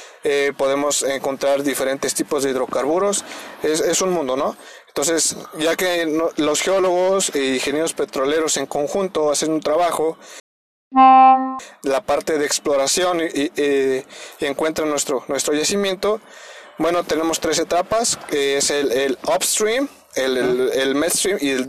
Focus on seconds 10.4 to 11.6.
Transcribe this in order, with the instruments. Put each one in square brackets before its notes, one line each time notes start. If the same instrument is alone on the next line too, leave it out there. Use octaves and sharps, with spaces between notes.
[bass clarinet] C4